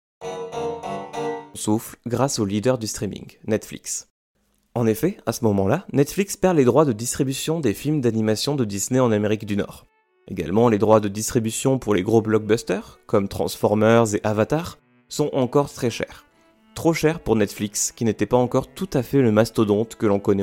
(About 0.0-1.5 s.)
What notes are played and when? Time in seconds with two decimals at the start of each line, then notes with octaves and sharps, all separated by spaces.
0.22 F#2 E3 B3
0.52 E2 D3 A#3
0.83 G2 D3 F#3
1.13 D3 A#3 D4 G4